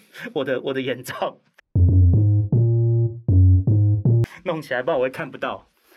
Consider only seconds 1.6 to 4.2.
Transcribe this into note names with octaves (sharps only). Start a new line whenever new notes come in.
F2
F#2
F2
G#2
A#2
F#2
G#2
A#2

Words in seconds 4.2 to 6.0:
弄起来，不然我会看不到。